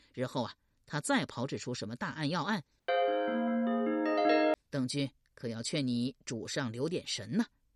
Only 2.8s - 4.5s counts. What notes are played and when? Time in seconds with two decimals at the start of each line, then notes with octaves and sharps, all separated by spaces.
2.88 G#4 C5 F5
3.08 D#4
3.28 A#3
3.47 A#3
3.67 G#4
3.86 D#4
4.06 G#4 D#5
4.18 F5
4.25 D#4 A#4 D#5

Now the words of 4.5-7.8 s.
邓君可要劝你主上留点神呢。”